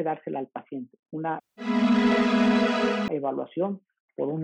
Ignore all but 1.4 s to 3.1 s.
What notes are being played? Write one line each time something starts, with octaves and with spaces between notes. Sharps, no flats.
G#3 A#3 B3 G#4 B4 E5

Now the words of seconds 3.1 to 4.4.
evaluación por un